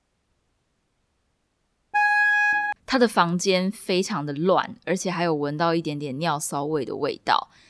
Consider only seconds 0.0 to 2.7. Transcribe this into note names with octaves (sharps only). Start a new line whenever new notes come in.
G#5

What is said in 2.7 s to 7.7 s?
他的房间非常的乱，而且还有闻到一点点尿骚味的味道。